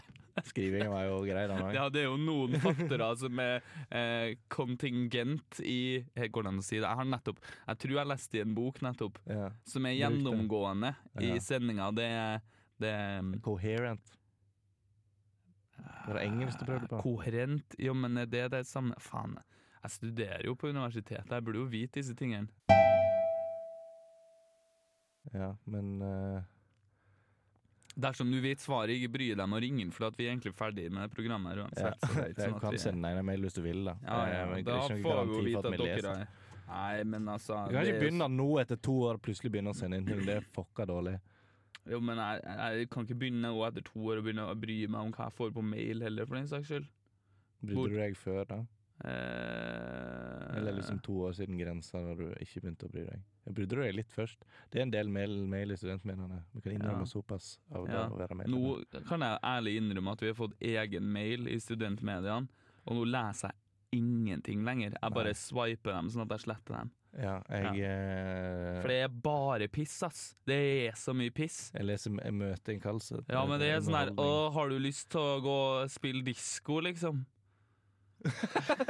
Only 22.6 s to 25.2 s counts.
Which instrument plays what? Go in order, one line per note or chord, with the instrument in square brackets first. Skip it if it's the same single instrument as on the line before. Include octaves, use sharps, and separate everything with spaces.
[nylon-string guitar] E5 G5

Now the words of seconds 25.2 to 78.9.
Ja, men eh, Dersom du vet svaret, ikke bry deg med å ringe inn, for at vi er egentlig ferdig med programmet uansett. ja. Jeg sånn at kan vi- sende deg en mail hvis du vil, da. Ja, ja, Eh, men da får vi jo vite at vi dere er Nei, men altså Du kan ikke begynne nå etter to år plutselig begynne å sende inn ting. Det er fucka dårlig. Jo, men jeg, jeg kan ikke begynne nå etter to år å begynne å bry meg om hva jeg får på mail heller, for den saks skyld. Brydde du deg før, da? Eh, Eller liksom to år siden grensa da du ikke begynte å bry deg? Jeg brydde deg litt først? Det er en del mail, mail i studentmediene. Vi kan innrømme Ja. såpass av ja. å være medlem. Nå kan jeg ærlig innrømme at vi har fått egen mail i studentmediene, og nå leser jeg ingenting lenger. Jeg bare Nei. swiper dem sånn at jeg sletter dem. Ja, jeg eh, For det er bare piss, ass. Det er så mye piss. Jeg leser møteinnkallelse. Ja, men det er sånn her Å, har du lyst til å gå og spille disko, liksom?